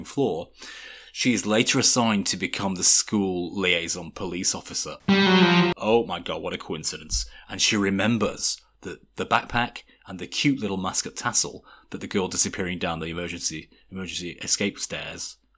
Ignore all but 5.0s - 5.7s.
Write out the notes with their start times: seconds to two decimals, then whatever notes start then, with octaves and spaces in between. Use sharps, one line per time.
5.09 G3
5.26 F#3
5.42 F3